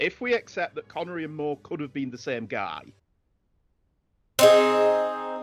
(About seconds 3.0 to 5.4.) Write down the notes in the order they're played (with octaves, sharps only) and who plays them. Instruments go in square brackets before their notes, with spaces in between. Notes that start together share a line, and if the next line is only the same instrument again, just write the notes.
[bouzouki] C4 D#4 G#4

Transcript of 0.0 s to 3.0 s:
If we accept that Connery and Moore could have been the same guy,